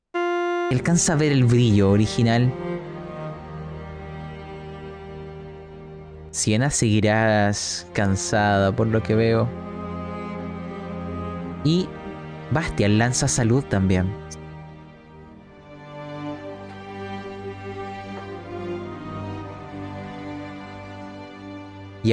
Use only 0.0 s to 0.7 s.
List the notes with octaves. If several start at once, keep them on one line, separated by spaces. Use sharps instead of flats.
F4